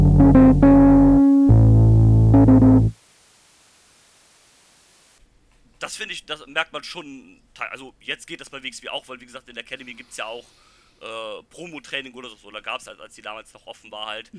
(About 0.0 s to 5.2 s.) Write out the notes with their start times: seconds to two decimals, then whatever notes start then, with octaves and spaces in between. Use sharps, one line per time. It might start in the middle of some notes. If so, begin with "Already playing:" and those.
Already playing: F#1 F#2 D3
0.20 C#4
0.35 C4
0.62 C#4
1.49 A1 A2
2.34 C#4
2.48 C4
2.62 C4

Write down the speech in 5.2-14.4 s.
das finde ich, das merkt man schon. Also jetzt geht das bei WXW auch, weil wie gesagt, in der Academy gibt es ja auch äh, Promo-Training oder so. Oder gab es halt, als die damals noch offen war halt.